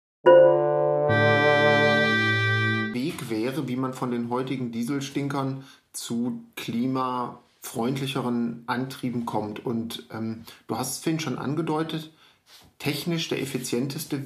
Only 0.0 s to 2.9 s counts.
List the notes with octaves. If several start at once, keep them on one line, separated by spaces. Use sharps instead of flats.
D3 F4 C5
A2 G4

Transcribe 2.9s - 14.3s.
Weg wäre, wie man von den heutigen Dieselstinkern zu klimafreundlicheren Antrieben kommt. Und ähm, du hast es vorhin schon angedeutet, technisch der effizienteste